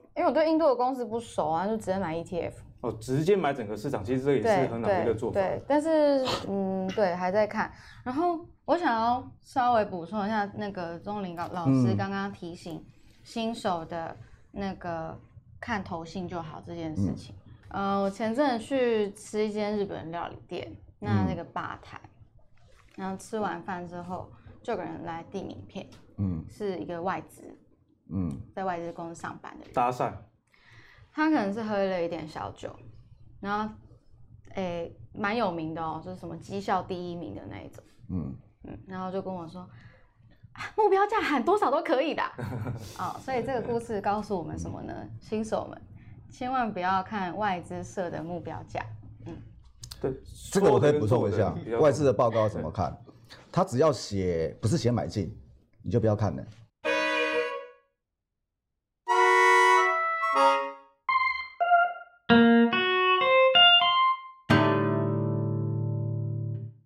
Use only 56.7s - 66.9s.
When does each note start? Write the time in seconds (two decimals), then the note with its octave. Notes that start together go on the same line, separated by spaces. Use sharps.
56.85 D#4 B4 C#5
59.09 F#4 A#4 B5
59.78 E5
60.22 C#6
60.36 C#4 G#4 A#5
61.09 C6
61.60 F5
62.30 A#3
62.73 F#4
63.21 C5
63.55 F5
63.81 C6
64.50 A2 D3 G3 A3 D#4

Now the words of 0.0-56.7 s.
因为我对印度的公司不熟啊，就直接买 ETF。哦，直接买整个市场，其实这也是很好的一个做法。对，对，但是，嗯，对，还在看。然后我想要稍微补充一下，那个钟林老老师刚刚提醒新手的那个看头信就好这件事情。嗯。呃，我前阵子去吃一间日本料理店，那那个吧台，嗯、然后吃完饭之后，就有个人来递名片，嗯，是一个外资，嗯，在外资公司上班的人，搭讪，他可能是喝了一点小酒，然后，诶，蛮有名的哦，就是什么绩效第一名的那一种，嗯嗯，然后就跟我说，啊、目标价喊多少都可以的，哦，所以这个故事告诉我们什么呢？新手们。千万不要看外资设的目标价，嗯，对，这个我可以补充一下，外资的报告怎么看？他只要写不是写买进，你就不要看了。